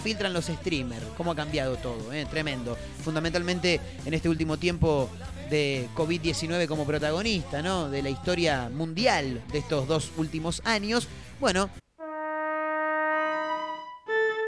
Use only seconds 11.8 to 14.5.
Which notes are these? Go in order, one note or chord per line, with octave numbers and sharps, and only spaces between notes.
D#4
B5
A4 A6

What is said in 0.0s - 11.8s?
filtran los streamers. Cómo ha cambiado todo, ¿eh? Tremendo. Fundamentalmente en este último tiempo de COVID-19 como protagonista, ¿no? De la historia mundial de estos dos últimos años. Bueno,